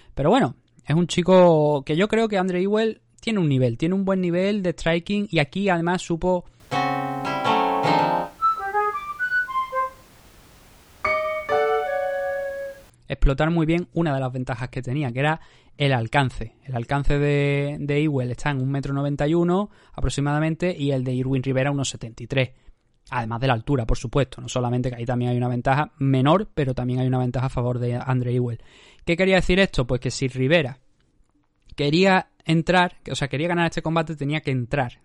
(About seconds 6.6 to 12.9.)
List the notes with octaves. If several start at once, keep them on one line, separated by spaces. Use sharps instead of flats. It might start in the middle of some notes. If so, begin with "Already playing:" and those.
C#3 C4 F#4
G3 E4
F#3 A3 C4 C#4
D#3 F3 G#3 C4 D4 D#4
F3
E6
G4
G#4
D6
F#6
C6
C5
D#5 D6 C#7
A4 D5 F#5
C#5